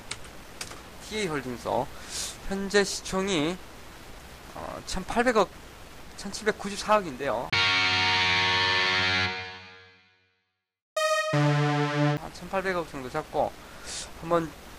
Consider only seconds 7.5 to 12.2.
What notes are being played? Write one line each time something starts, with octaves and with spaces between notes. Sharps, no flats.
F#4 A#4
D#5
D3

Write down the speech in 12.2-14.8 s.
한 1,800억 정도 잡고 한번